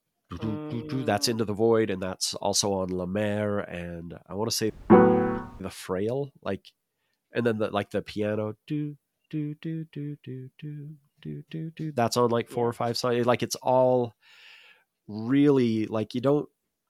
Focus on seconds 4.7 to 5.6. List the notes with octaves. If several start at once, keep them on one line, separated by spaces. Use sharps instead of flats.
A2 F#3 B3